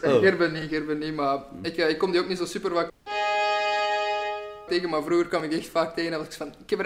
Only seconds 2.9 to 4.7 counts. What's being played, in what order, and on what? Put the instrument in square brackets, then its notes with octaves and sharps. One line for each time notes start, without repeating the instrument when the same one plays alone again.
[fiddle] G#4 D#5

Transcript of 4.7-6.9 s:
tegen, maar vroeger kwam ik echt vaak tegen en was ik van, ik heb er